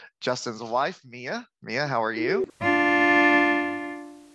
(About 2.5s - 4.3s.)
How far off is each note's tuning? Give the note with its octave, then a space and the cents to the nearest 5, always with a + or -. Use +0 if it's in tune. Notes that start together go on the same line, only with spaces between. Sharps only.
D4 +0 F4 +0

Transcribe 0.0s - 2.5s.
Justin's wife, Mia. Mia, how are you?